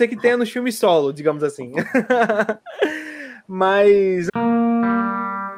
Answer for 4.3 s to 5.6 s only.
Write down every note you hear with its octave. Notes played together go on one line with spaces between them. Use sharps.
A#3
G3